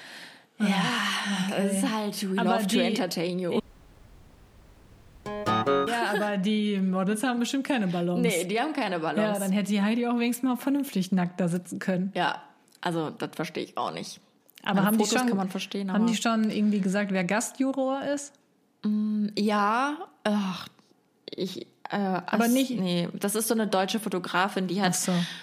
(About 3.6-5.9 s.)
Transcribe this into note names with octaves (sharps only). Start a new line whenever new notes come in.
G#3
A2 F#3 A3 D#6
C#3 F#3 D#6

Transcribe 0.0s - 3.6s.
Ja, es ist halt, we love to entertain you.